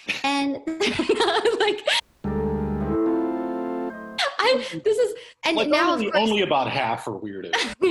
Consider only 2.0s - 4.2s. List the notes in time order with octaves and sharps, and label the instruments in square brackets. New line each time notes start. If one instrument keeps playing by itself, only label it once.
[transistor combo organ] D2 G3 G#3 [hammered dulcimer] A4 A#4 D5
[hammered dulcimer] A2 E3 C4
[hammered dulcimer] F#3 [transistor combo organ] C4 F4 A4
[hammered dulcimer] C5 D#5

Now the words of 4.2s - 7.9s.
I, this is, and Like now only, of course, only about half are weirdos.